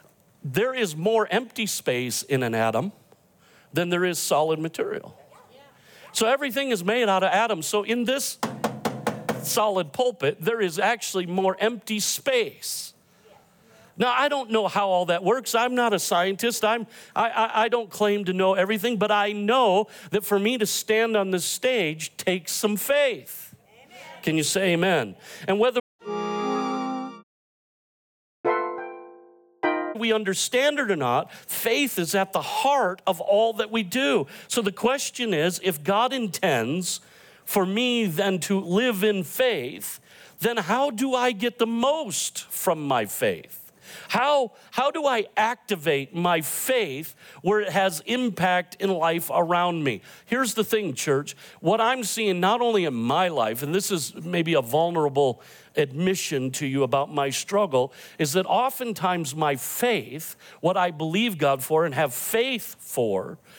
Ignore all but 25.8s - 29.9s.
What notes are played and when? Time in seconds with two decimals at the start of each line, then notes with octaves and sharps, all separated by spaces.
26.05 F3 G#3 G#4 A#4 D6
26.38 C4
28.45 F4 A4 B4 E5 F#5 C6
28.78 G5
29.63 D#4 F4 A#4 D#5 G5 B5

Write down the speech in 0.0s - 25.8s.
There is more empty space in an atom than there is solid material. So everything is made out of atoms. So in this solid pulpit, there is actually more empty space. Now, I don't know how all that works. I'm not a scientist. I'm, I, I, I, don't claim to know everything, but I know that for me to stand on this stage takes some faith. Can you say amen? And whether